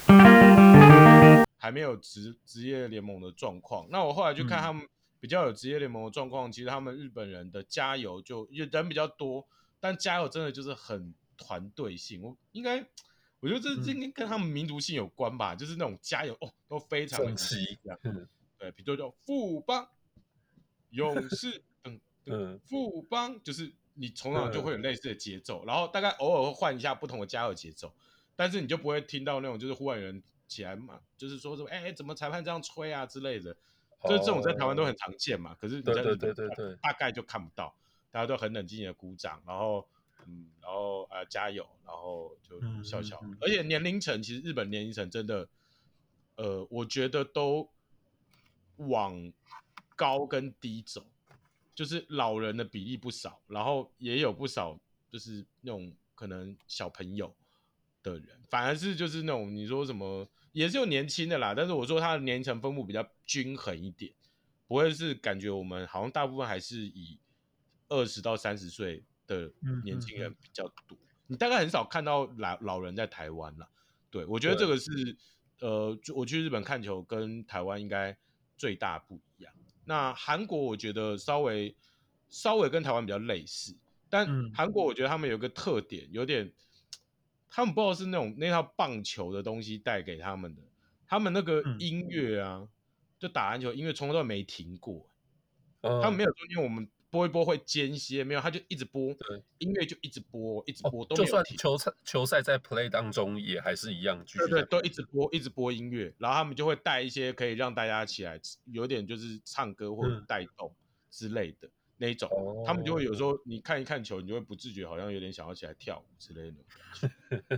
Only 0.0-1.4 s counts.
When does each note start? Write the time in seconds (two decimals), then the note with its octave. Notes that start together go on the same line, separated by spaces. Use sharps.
0.09 G3
0.19 G4
0.25 A#3 F4
0.41 G3
0.58 G3
0.74 D3
0.81 G#4
0.89 D#3 G4
1.06 A#3
1.22 D#3